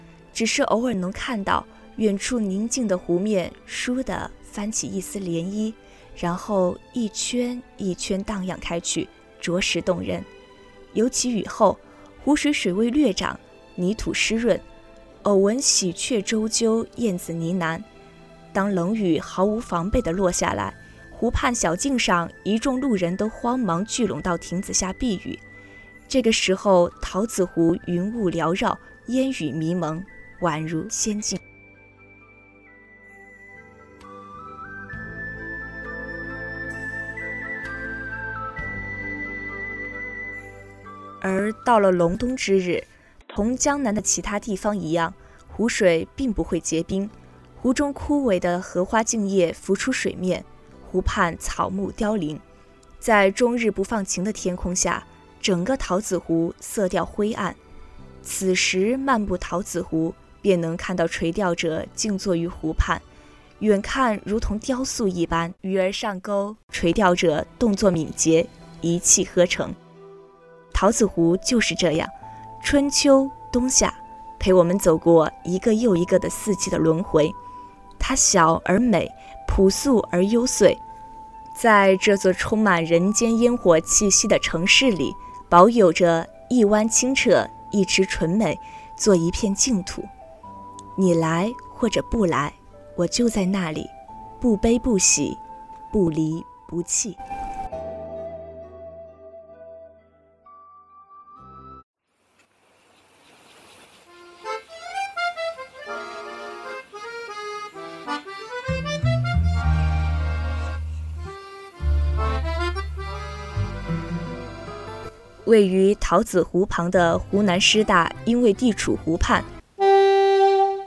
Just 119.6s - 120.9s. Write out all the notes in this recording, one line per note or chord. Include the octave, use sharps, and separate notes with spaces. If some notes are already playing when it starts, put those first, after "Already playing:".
G4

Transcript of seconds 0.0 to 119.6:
只是偶尔能看到远处宁静的湖面，倏地翻起一丝涟漪，然后一圈一圈荡漾开去，着实动人。尤其雨后，湖水水位略涨，泥土湿润，偶闻喜鹊啁啾，燕子呢喃。当冷雨毫无防备地落下来。湖畔小径上，一众路人都慌忙聚拢到亭子下避雨。这个时候，桃子湖云雾缭绕，烟雨迷蒙，宛如仙境。到了隆冬之日，同江南的其他地方一样，湖水并不会结冰，湖中枯萎的荷花茎叶浮出水面。湖畔草木凋零，在终日不放晴的天空下，整个桃子湖色调灰暗。此时漫步桃子湖，便能看到垂钓者静坐于湖畔，远看如同雕塑一般，鱼儿上钩，垂钓者动作敏捷，一气呵成。桃子湖就是这样，春秋冬夏，陪我们走过一个又一个的四季的轮回。它小而美。朴素而幽邃，在这座充满人间烟火气息的城市里，保有着一湾清澈，一池纯美，做一片净土。你来或者不来，我就在那里，不悲不喜，不离不弃。位于桃子湖旁的湖南师大，因为地处湖畔，